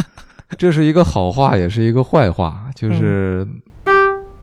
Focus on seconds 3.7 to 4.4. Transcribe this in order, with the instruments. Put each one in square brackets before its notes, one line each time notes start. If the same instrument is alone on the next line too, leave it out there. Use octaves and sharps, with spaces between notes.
[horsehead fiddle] G4